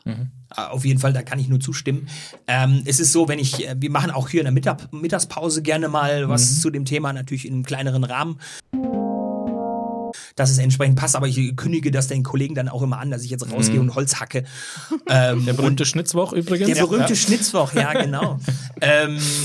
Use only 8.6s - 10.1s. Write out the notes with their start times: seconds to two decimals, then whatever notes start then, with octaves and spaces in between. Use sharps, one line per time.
8.73 C4
8.84 A#3
8.93 G#3
9.47 A#3